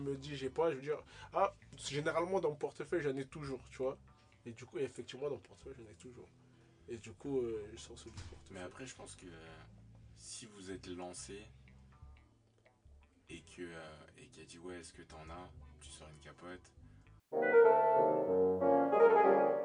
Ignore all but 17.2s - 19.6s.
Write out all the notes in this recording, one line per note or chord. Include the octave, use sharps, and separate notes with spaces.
C3 D#3 F#3 A#3
B4
A#4
D2 A3 A4
C3 D#3 F#3 A#3
F#2
D3 F3 A#3 C#4
F#2 G#3 G#4
A#4
A4
G#4
D3 F3 G3 A#3 C#4 G4